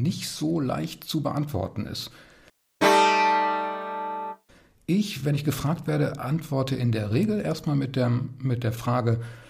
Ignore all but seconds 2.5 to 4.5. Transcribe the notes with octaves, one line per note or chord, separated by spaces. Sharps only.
G3 A3 D#4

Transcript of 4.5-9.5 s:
Ich, wenn ich gefragt werde, antworte in der Regel erstmal mit der, mit der Frage